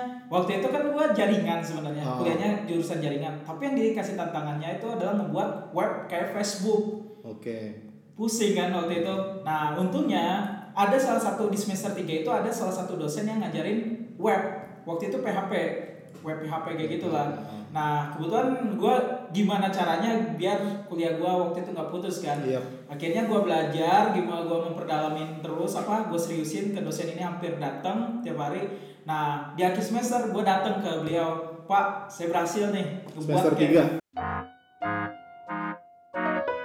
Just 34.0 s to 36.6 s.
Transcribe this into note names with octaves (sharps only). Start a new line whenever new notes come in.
F2 D#3 G#3 F#5
G#2 F3 G#3 D#4 G#4 F5
F3 G#3 D#4
F#3 A#3 D#4 F#4 C#5
D#5
C#5
B4